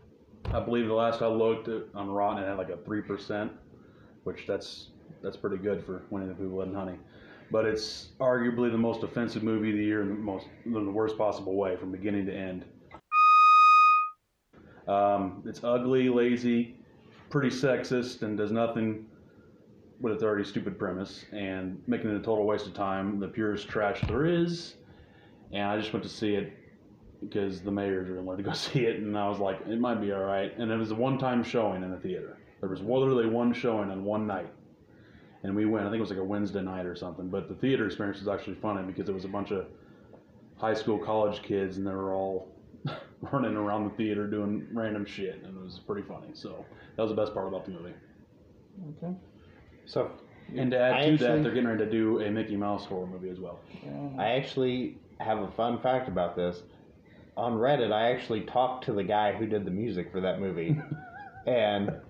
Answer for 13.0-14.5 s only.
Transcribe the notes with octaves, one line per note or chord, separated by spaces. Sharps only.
D#6